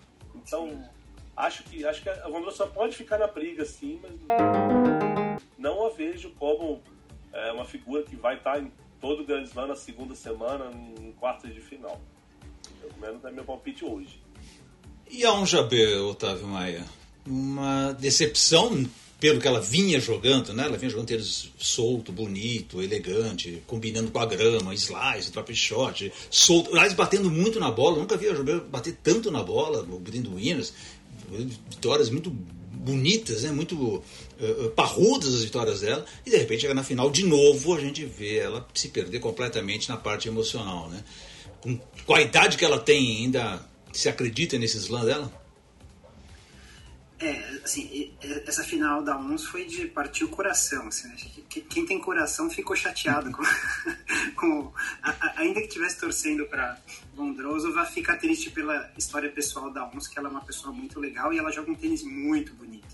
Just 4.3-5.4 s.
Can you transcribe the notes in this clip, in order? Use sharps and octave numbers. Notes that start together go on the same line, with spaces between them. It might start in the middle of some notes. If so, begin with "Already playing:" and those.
Already playing: A#3
G#2 G#3
G3
G3 B3
D#3
G#3
G#3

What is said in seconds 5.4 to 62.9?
não a vejo como é, uma figura que vai estar em todo o Grand Slam na segunda semana, em quartas de final. Pelo menos é meu palpite hoje. E a um Jabê, Otávio Maia? Uma decepção pelo que ela vinha jogando, né? Ela vinha jogando tênis solto, bonito, elegante, combinando com a grama, slice, drop shot, solto, aliás, batendo muito na bola. Nunca vi ela bater tanto na bola, o Winners. Vitórias muito bonitas, né? Muito uh, parrudas as vitórias dela. E de repente chega na final de novo, a gente vê ela se perder completamente na parte emocional, né? Com, com a idade que ela tem ainda, se acredita nesse slam dela? É, assim, essa final da ONS foi de partir o coração. Assim, né? Quem tem coração ficou chateado com. com a, ainda que estivesse torcendo para Vondrosova, fica triste pela história pessoal da ONS, que ela é uma pessoa muito legal e ela joga um tênis muito bonito.